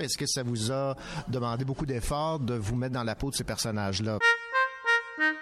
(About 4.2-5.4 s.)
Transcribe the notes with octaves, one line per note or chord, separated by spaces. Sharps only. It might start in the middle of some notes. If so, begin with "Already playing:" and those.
A#4
C5
A#4
D#4